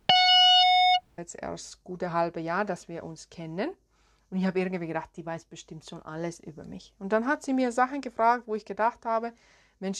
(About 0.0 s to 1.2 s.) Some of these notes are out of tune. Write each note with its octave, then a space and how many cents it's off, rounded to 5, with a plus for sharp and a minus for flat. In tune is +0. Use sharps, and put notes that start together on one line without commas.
F#5 -20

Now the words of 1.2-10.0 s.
jetzt erst gute halbe Jahr, dass wir uns kennen. Und ich habe irgendwie gedacht, die weiß bestimmt schon alles über mich. Und dann hat sie mir Sachen gefragt, wo ich gedacht habe, Mensch,